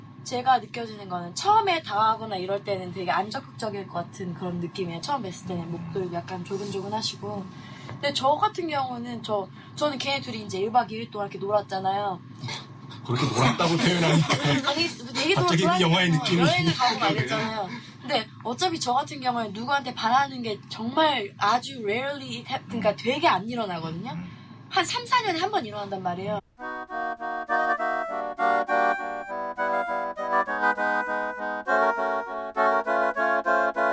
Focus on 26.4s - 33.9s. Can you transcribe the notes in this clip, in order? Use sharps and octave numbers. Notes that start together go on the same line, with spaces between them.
B3 D#4 F#4
A#3 D#4 F#4
A#3 D#4 F#4
A#3 D#4 F#4 D5
D#5
D5
A#3 D#4 F#4 E5
G3 A#3 D4 F#4
G3 A#3 D4 F#4 F5
G3 A#3 D4 F#4 G5
G3 A#3 D4 F#4
G3 B3 E4
G3 B3 E4 F#5
F5
G3 B3 E4
G3 B3 E4 D#5
D5
G#3 B3 D#4 C#5
B4
G#3 B3 D#4 B4
G#3 B3 D#4
G#3 B3 D#4
A3 C#4 F#4 C5
A#4
A3 C#4 F#4
A3 C#4 F#4
A3 C#4 F#4 A4
A#4
A3 C#4 F4 B4
B4
A3 C#4 F4 C#5
A3 C#4 F4 C5
A3 C#4 F4 B4